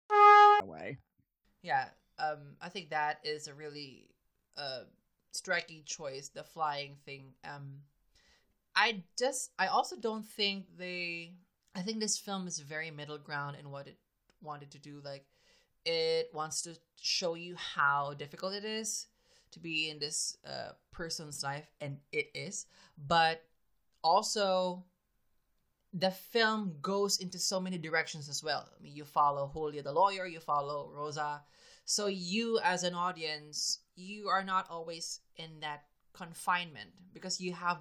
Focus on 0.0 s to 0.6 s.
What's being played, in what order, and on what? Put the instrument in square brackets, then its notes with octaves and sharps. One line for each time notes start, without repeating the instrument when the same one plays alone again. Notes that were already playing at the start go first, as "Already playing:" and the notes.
[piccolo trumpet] G#4